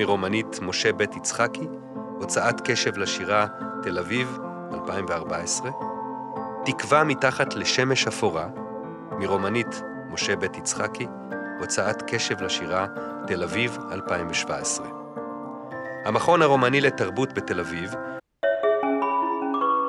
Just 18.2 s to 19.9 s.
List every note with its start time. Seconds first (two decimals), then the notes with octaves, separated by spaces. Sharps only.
18.43 C#5 E5
18.63 G#4 E5
18.83 C#4 G#5
19.02 G#4 B5
19.22 E4
19.42 C#4
19.54 D6
19.61 B4 C#6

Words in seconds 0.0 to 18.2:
מרומנית משה בית יצחקי, הוצאת קשב לשירה, תל אביב 2014, תקווה מתחת לשמש אפורה, מרומנית משה בית יצחקי, הוצאת קשב לשירה, תל אביב 2017. המכון הרומני לתרבות בתל אביב